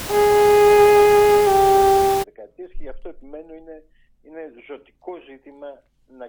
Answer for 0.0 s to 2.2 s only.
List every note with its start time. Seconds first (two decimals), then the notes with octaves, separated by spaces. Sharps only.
0.11 G#4
1.46 G4